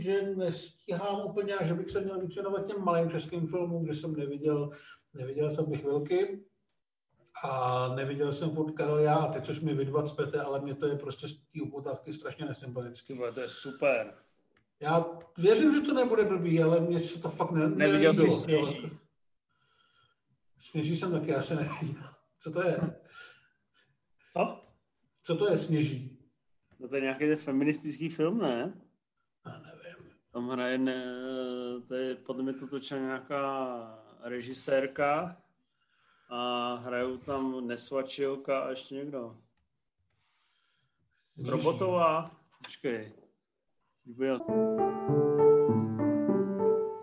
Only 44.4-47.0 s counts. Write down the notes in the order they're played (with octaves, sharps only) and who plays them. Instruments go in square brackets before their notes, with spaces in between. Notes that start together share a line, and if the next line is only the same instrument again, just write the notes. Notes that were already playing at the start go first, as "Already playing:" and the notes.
Already playing: [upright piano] E4
A3
G4
D3
A4
A2
D4
G3
A4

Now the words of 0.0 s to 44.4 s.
že nestíhám úplně a že bych se měl víc věnovat těm malým českým filmům, že jsem neviděl, neviděl jsem ty chvilky a neviděl jsem furt Karel já a teď, což mi vy dva cpete, ale mě to je prostě z té upotávky strašně nesympatický. To je super. Já věřím, že to nebude blbý, ale mě se to fakt ne, Neviděl jsi Sněží? Sněží jsem taky asi neviděl. Co to je? Co? Co to je Sněží? No to je nějaký ten feministický film, ne? Já nevím. Tam hraje, ne, to je, podle mě to točila nějaká režisérka a hrajou tam Nesvačilka a ještě někdo. Sněží. Robotová, počkej. Bylo